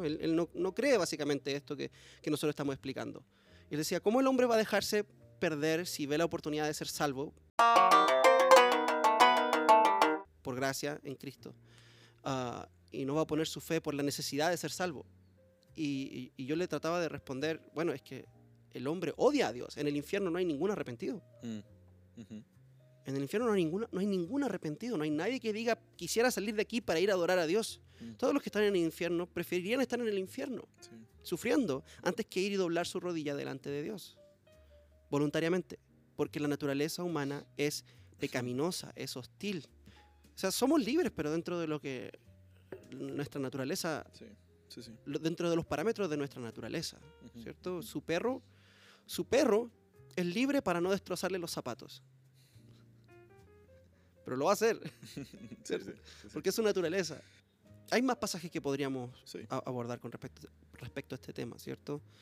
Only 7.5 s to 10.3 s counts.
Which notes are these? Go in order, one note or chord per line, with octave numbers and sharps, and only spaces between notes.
A#3
F#3
D#3 G3 G4
C3
A#3 C4 C5
F#3
C5
F#3 B3 B4
D#3
D#3
A3
F#3 B3 B4
D#3
D#3
A3
G3
D#3